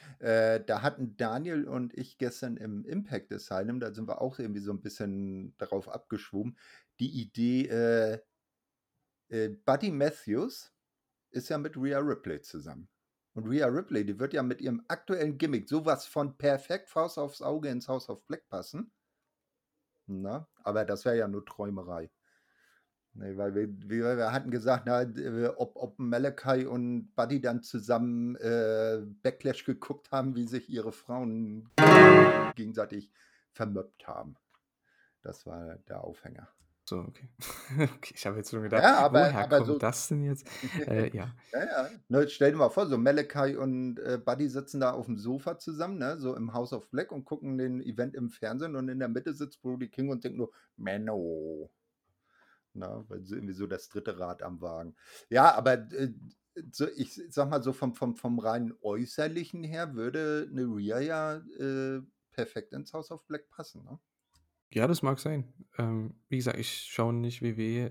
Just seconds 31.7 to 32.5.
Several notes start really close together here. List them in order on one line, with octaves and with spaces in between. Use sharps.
D#3 G#3 F3 F#3 A2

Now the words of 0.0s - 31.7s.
Äh, da hatten Daniel und ich gestern im Impact Asylum, da sind wir auch irgendwie so ein bisschen darauf abgeschwommen, die Idee, äh, äh, Buddy Matthews ist ja mit Rhea Ripley zusammen. Und Rhea Ripley, die wird ja mit ihrem aktuellen Gimmick sowas von perfekt Faust aufs Auge ins House of Black passen. Na, aber das wäre ja nur Träumerei. Ne, weil wir wir wir hatten gesagt, na, ob ob Malachi und Buddy dann zusammen, äh, Backlash geguckt haben, wie sich ihre Frauen